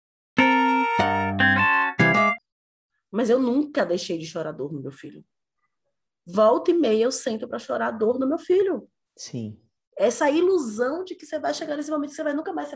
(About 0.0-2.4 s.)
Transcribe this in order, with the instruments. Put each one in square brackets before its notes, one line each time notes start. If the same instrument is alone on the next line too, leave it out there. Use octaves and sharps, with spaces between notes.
[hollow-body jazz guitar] C4 [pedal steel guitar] A4 A#4 [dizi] A#5
[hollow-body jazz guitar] G2 D#5 F#5
[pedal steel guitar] C4 [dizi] G#6
[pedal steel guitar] C#4 F#4 A5 [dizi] C6
[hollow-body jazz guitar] C3 E3 G3 [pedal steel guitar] F5 [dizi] G#6
[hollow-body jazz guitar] G#3 E5 [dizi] D6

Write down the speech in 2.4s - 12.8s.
Mas eu nunca deixei de chorar dor no meu filho volta e meia eu sento para chorar a dor do meu filho. Sim. Essa ilusão de que você vai chegar nesse momento que você vai nunca mais você